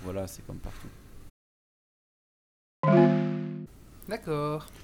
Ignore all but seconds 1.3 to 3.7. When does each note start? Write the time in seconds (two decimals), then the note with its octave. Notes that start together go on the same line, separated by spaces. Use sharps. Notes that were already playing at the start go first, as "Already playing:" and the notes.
2.83 D#3
2.88 G3
2.92 F4
2.97 B3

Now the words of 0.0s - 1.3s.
voilà, c'est comme partout.